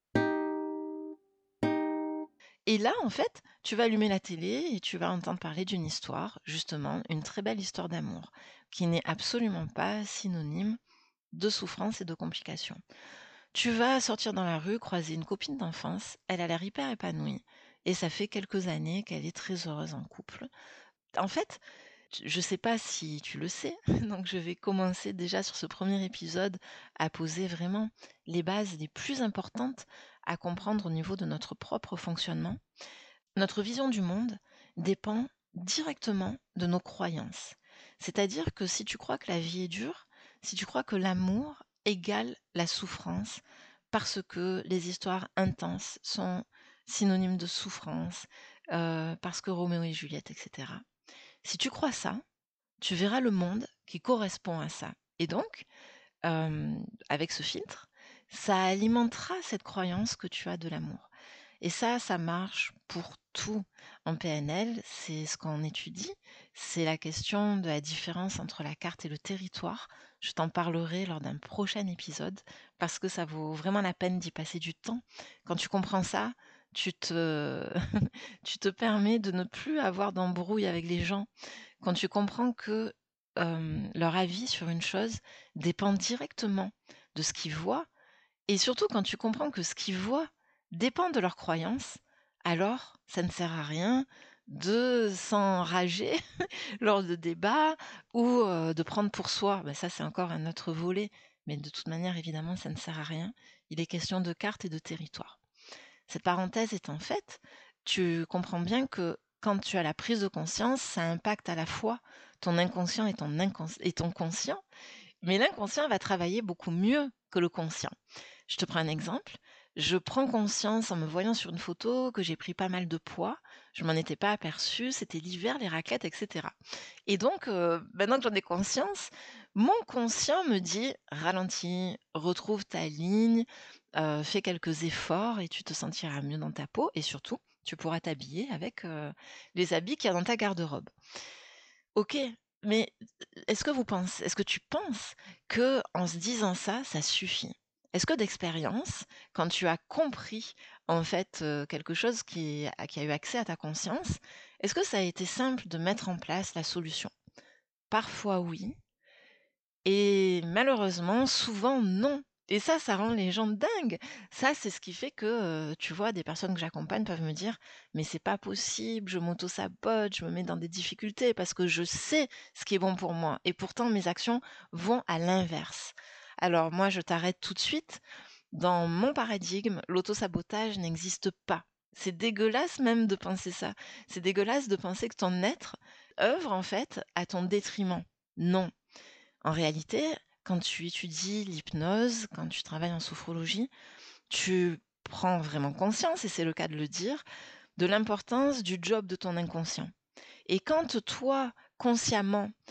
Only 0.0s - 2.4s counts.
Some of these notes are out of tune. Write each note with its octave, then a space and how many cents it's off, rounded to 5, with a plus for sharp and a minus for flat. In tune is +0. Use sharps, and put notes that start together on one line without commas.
D#4 +0 G4 +0
D#4 +0 G4 +10